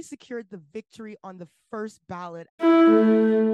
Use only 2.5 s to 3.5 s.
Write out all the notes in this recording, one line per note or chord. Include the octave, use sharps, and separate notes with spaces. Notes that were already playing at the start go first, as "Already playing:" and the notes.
E4
A3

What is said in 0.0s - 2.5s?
secured the victory on the first ballot